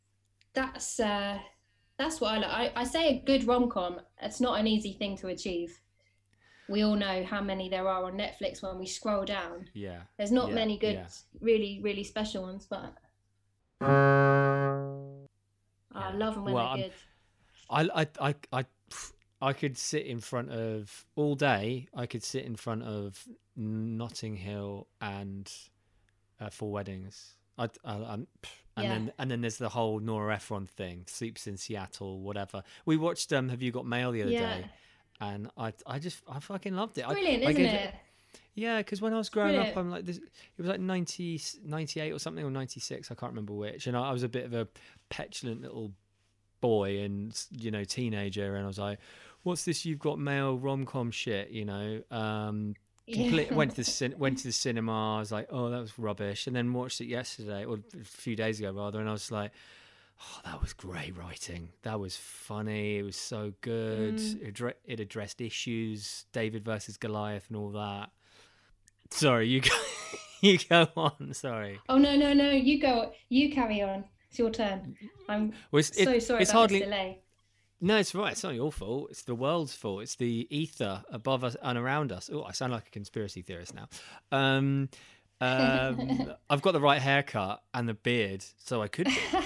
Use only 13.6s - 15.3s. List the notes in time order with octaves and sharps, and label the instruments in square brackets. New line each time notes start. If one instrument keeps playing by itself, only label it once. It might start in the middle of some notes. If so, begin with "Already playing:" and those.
[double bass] C#3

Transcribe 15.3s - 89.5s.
I Yeah. love them when Well, they're I'm- good. I, I, I, I, I could sit in front of all day. I could sit in front of Notting Hill and uh, Four Weddings. I, I, I'm, and Yeah. then and then there's the whole Nora Ephron thing. Sleepless in Seattle, whatever. We watched um, Have You Got Mail the other Yeah. day, and I, I just, I fucking loved it. Brilliant, I isn't gave it? yeah, because when I was growing up, I'm like this. It was like 90, 98 or something, or ninety six. I can't remember which. And I, I was a bit of a petulant little boy and you know teenager, and I was like, "What's this? You've got male rom com shit?" You know. Um, complete, went to the cin- went to the cinema. I was like, "Oh, that was rubbish," and then watched it yesterday or a few days ago rather, and I was like. Oh, that was great writing. That was funny. It was so good. Mm. It, addre- it addressed issues, David versus Goliath, and all that. Sorry, you go, you go on. Sorry. Oh no, no, no! You go. You carry on. It's your turn. I'm Well, it's, so it- sorry it's about hardly. this delay. No, it's right. It's not your fault. It's the world's fault. It's the ether above us and around us. Oh, I sound like a conspiracy theorist now. Um, um, I've got the right haircut and the beard, so I could, be,